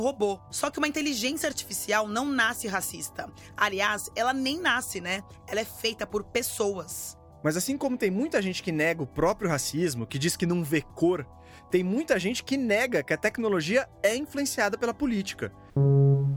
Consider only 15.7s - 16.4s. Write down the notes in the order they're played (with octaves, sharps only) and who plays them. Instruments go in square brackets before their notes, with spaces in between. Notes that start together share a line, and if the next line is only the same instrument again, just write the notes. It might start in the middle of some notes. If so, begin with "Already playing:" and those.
[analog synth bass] C#3